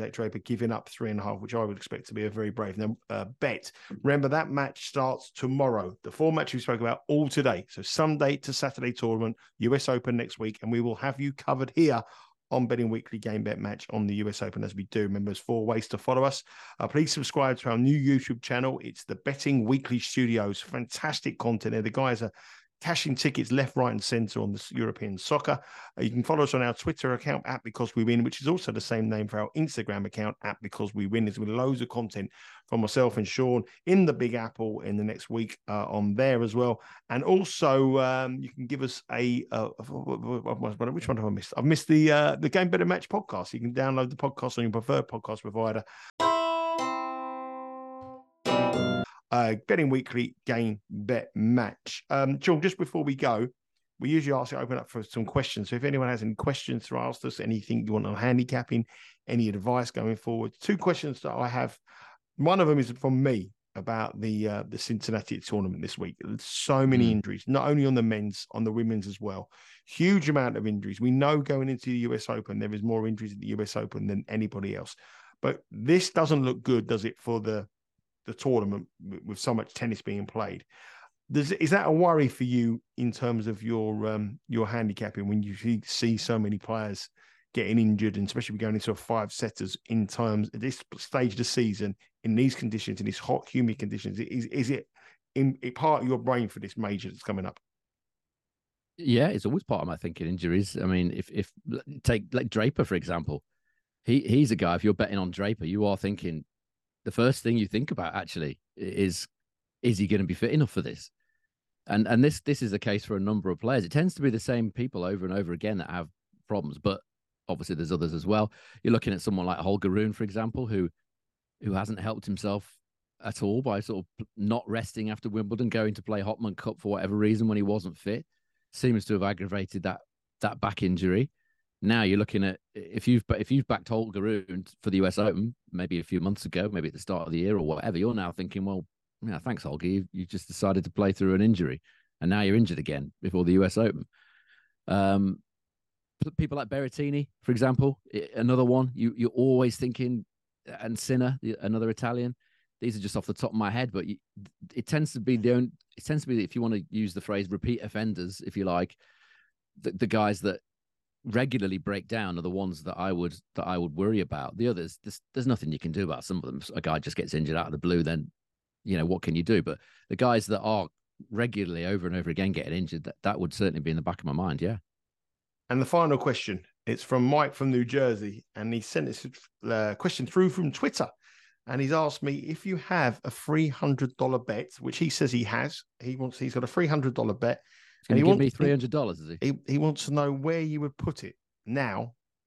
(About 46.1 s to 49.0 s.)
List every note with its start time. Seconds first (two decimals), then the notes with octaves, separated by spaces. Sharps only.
46.20 E4 B5 C6 G6
46.78 C4
48.46 B1 C3 E3 G3
48.73 B1 G2 F5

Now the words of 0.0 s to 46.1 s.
Jack Draper giving up three and a half, which I would expect to be a very brave uh, bet. Remember, that match starts tomorrow. The four matches we spoke about all today. So Sunday to Saturday tournament, US Open next week. And we will have you covered here on Betting Weekly Game Bet Match on the US Open as we do. Remember, there's four ways to follow us. Uh, please subscribe to our new YouTube channel. It's the Betting Weekly Studios. Fantastic content there. The guys are cashing tickets left, right, and centre on the European soccer. Uh, you can follow us on our Twitter account at Because We Win, which is also the same name for our Instagram account at Because We Win. There's with loads of content from myself and Sean in the Big Apple in the next week uh, on there as well. And also, um, you can give us a uh, which one have I missed? I've missed the uh, the Game Better Match podcast. You can download the podcast on your preferred podcast provider.